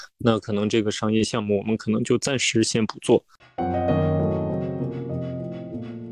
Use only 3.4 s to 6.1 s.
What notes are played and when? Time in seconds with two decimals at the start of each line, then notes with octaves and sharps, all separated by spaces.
3.58 F#2 F3 C4 F#5
3.74 D#5
3.88 F#2 D#3 A#3 C#4 D#5
4.19 A2 F#3 A3 C#4
4.49 C#3 F#3 C4
4.79 C3 F3 A#3 C#4
5.09 F2 C3 F3 C4 D#5
5.40 A2 F3 C4
5.71 A#2 F3 A3